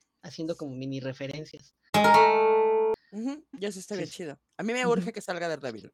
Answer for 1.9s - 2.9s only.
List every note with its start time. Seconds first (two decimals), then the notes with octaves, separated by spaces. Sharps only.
1.94 G#3
2.04 A#4
2.14 A3